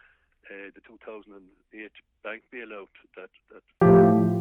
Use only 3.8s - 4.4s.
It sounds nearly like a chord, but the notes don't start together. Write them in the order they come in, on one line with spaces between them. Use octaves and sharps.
F3 G4 A2